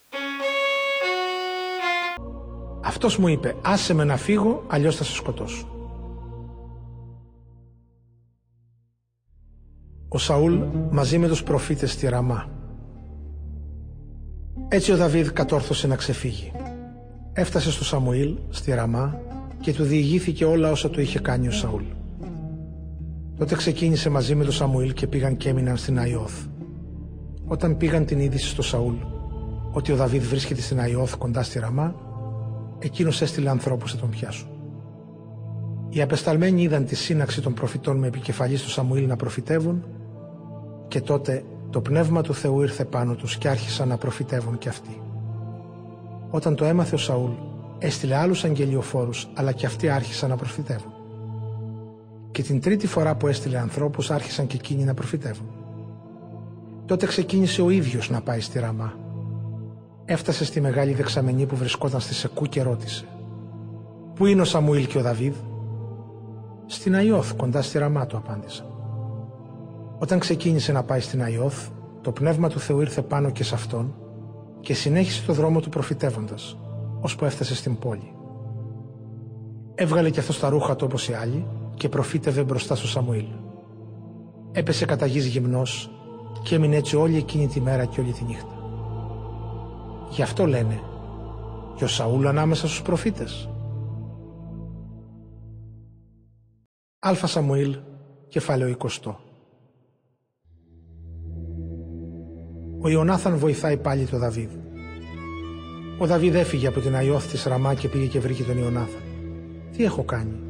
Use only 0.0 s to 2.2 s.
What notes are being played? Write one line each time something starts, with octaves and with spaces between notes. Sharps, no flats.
C#4
C#5
F#4
F4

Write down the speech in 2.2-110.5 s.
«Αυτός μου είπε άσε με να φύγω αλλιώς θα σε σκοτώσω». Ο Σαούλ μαζί με τους προφήτες στη Ραμά Έτσι ο Δαβίδ κατόρθωσε να ξεφύγει. Έφτασε στο Σαμουήλ στη Ραμά και του διηγήθηκε όλα όσα του είχε κάνει ο Σαούλ. Τότε ξεκίνησε μαζί με τον Σαμουήλ και πήγαν και έμειναν στην Αϊόθ. Όταν πήγαν την είδηση στο Σαούλ ότι ο Δαβίδ βρίσκεται στην Αϊόθ κοντά στη Ραμά, εκείνος έστειλε ανθρώπους να τον πιάσουν. Οι απεσταλμένοι είδαν τη σύναξη των προφητών με επικεφαλής του Σαμουήλ να προφητεύουν και τότε το πνεύμα του Θεού ήρθε πάνω τους και άρχισαν να προφητεύουν κι αυτοί. Όταν το έμαθε ο Σαούλ, έστειλε άλλους αγγελιοφόρους, αλλά κι αυτοί άρχισαν να προφητεύουν. Και την τρίτη φορά που έστειλε ανθρώπους άρχισαν και εκείνοι να προφητεύουν. Τότε ξεκίνησε ο ίδιος να πάει στη Ραμά. Έφτασε στη μεγάλη δεξαμενή που βρισκόταν στη Σεκού και ρώτησε «Πού είναι ο Σαμουήλ και ο Δαβίδ» «Στην Αϊόθ, κοντά στη Ραμά» του απάντησαν. Όταν ξεκίνησε να πάει στην Αϊόθ, το πνεύμα του Θεού ήρθε πάνω και σε αυτόν και συνέχισε το δρόμο του προφητεύοντας, ώσπου έφτασε στην πόλη. Έβγαλε και αυτό τα ρούχα του όπως οι άλλοι και προφήτευε μπροστά στο Σαμουήλ. Έπεσε κατά γης γυμνός και έμεινε έτσι όλη εκείνη τη μέρα και όλη τη νύχτα. Γι' αυτό λένε και ο Σαούλ ανάμεσα στους προφήτες. Αλφα Σαμουήλ, κεφάλαιο 20. Ο Ιωνάθαν βοηθάει πάλι τον Δαβίδ. Ο Δαβίδ έφυγε από την Αϊόθ της Ραμά και πήγε και βρήκε τον Ιωνάθαν. «Τι έχω κάνει»